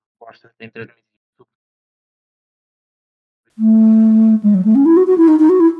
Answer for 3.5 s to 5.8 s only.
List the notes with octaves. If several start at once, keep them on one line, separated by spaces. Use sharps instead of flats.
A3
G#3
F#3
A3
C#4
E4
F#4
F#4
E4
D#4
D#4
F#4
E4